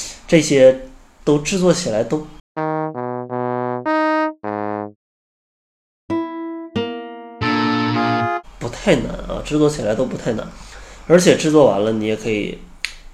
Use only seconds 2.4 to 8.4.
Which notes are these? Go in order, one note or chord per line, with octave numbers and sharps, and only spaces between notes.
D#3
B2
B2
D#4
G#2
E4
A#3
A#2 D4 A4
F4 G#4